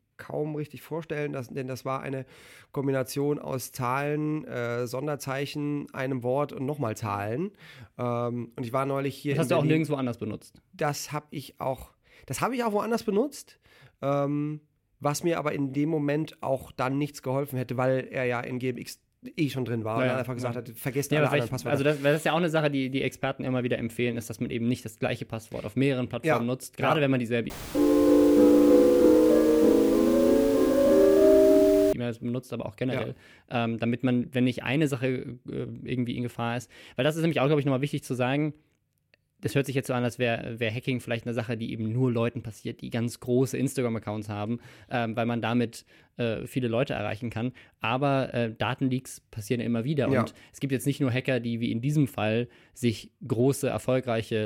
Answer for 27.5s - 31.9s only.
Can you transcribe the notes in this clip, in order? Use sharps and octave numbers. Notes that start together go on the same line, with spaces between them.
D4 F4 A4 C5
C5
D4 F4 A4 B4
A3 D4 F4 G#4 B4
C5
C#4 F4 G#4 B4
A#3 D#4 F#4 A4 B4
C5
A#3 D#4 F#4 D5
A#4
A3 C#4 E4 G#4 B4
B3 E4 G#4 C5
C#5
C#4 F#4 A4
C4 D#4 F#4 C5
C#5
A#3 D#4 G4 D5
D5
C#4 E4 G4 D#5
D4 G4